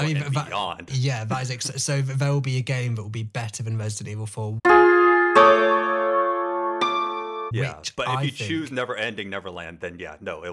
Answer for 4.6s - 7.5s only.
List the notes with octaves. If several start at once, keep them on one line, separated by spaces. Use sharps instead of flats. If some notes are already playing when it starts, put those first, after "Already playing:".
F4 G#4
A3 C#5 D6 D#6
D6